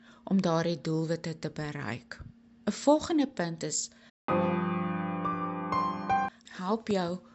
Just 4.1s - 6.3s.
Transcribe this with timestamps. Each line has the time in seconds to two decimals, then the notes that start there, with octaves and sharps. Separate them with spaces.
4.28 G2 F3 C4 D#6
5.25 D6
5.72 C6
6.10 G5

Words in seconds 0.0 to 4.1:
om daardie doelwitte te bereik. 'n Volgende punt is